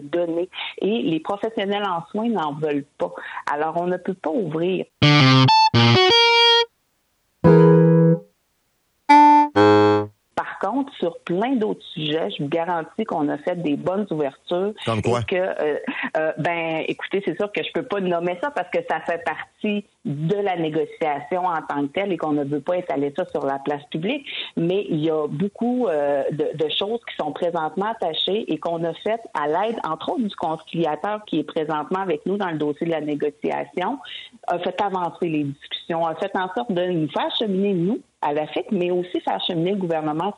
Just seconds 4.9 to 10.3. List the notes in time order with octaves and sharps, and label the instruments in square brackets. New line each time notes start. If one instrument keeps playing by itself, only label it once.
[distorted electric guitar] D3
C3
A5
A#2
F#4
A#4
[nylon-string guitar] E3 G#4 A#4
[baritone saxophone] D4
G#2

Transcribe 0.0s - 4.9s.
donner. Et les professionnels en soins n'en veulent pas. Alors, on ne peut pas ouvrir.